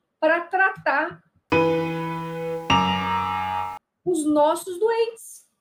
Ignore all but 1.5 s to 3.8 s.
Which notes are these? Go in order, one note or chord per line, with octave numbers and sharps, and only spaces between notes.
E3 B4 D#7
F#2 A#5 D6 F7